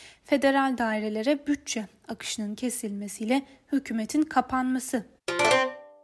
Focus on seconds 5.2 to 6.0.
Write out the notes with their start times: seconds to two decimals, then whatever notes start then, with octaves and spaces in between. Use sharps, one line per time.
5.28 F3
5.39 D4
5.45 A3
5.51 C4